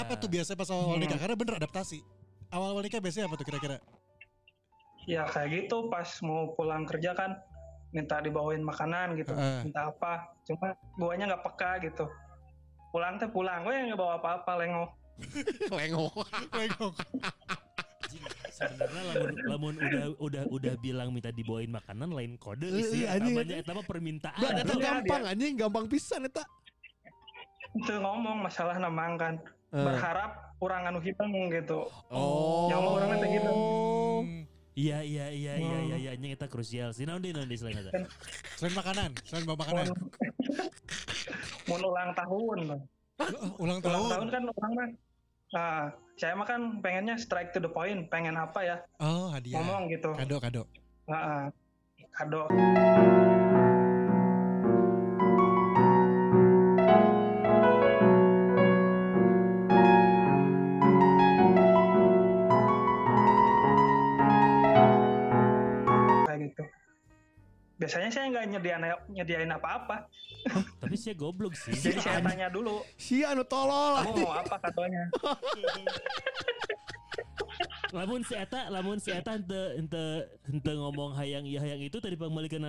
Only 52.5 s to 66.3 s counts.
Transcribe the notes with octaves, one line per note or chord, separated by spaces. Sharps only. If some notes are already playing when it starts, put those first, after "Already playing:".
Already playing: A#2 F#3 A#5
G#5
E5
A#2 F#3
B2 F#3
B2 F#3
A#2 F#3
A#2 F#3 B5
C#6
B5
B2 F#3 A#5
B2 F#3
E5
A#2 G#3 F#5
A#2 G#3 E5
B4
C#5
B2 F#3
B4
B2 F#3 C#5
A#2 F#3
A#2 F#3 G#5
A#5
G#5
C#3 F#3
C#3 F#3 B5
A#5
G#5
A#2 F#3 F#5
E5
B5
A#2 F#3
B2 G#3 B5
C#6
B5
B2 G#3 A#5
B5
A#5
B5
A#5
B5
C#3 G#3 A#5
B5
A#5
C#3 G#3 A#5
G#5
A#5
E5
B2 G#3 F#5
B2 G#3
B2 G#3 C#6
A#5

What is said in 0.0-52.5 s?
apa tuh biasanya pas awal-awal nikah karena bener adaptasi awal-awal nikah biasanya apa tuh kira-kira Ya kayak gitu pas mau pulang kerja kan minta dibawain makanan gitu. Heeh. Minta apa. Cuma guanya nggak peka gitu. Pulang teh pulang. Gue nggak bawa apa-apa lengo. Lengok. Lengok. Anjing, Sebenarnya lamun, lamun udah udah udah bilang minta dibawain makanan lain kode isi anjing. namanya eta mah permintaan. Bah, eta Iya, gampang anjing, gampang pisan eta. Itu ngomong masalah namang kan. Eh. Berharap kurang anu hidung gitu. Oh. Ya, orang nanti gitu. Hmm. Iya iya iya iya iya iya anjing eta krusial sih. Naon deui selain eta? selain makanan selain bawa makanan Mau ulang tahun. Oh, ulang Ulang tahun tahun kan orang mah. Nah, saya mah kan pengennya strike to the point. Pengen apa ya? oh hadiah Ngomong gitu. kado kado Nah, kado